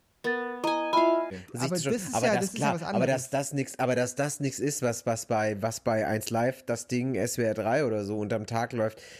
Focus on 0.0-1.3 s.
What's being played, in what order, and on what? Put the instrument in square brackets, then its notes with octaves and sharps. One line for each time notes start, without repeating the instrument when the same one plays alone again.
[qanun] B3 [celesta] A#4 A6
[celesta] E4 A#5 [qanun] D#5 G#5
[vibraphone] E4 F4 E5 [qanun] F5 G#5 [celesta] B5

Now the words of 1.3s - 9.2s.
Okay. Aber schon- das ist aber ja- das, das ist ja klar, aber dass das nichts, aber dass das nichts ist, was, was bei, was bei 1 Live das Ding SWR 3 oder so unterm Tag läuft,